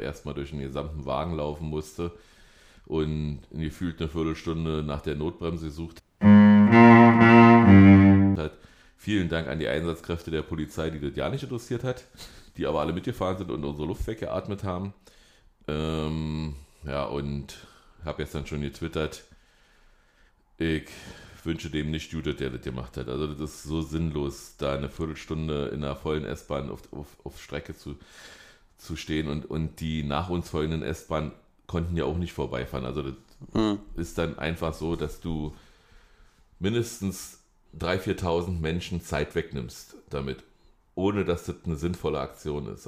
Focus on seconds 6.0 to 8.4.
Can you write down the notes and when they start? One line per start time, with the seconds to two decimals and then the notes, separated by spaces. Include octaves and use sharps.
6.22 G#2
6.70 A#2
7.17 A#2
7.65 G2